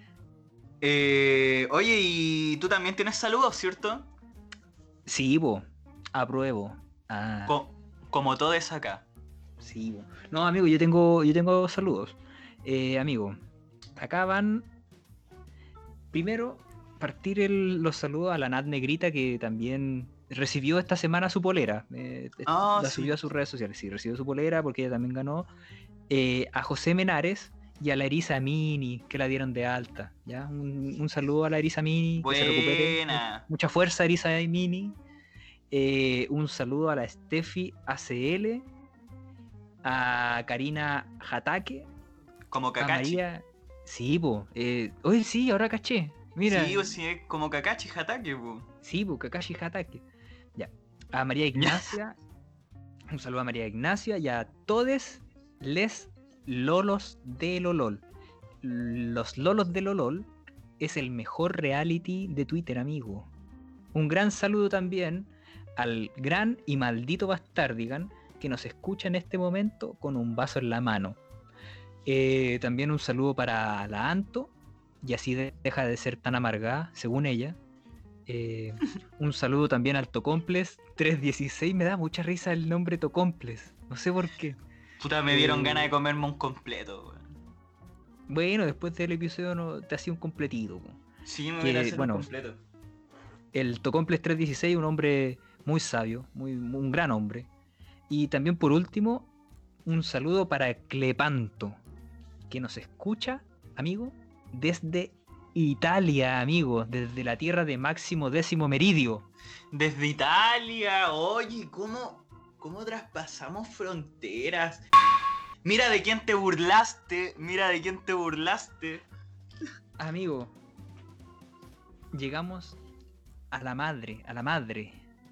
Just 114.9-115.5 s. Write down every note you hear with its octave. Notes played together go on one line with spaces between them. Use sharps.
C#6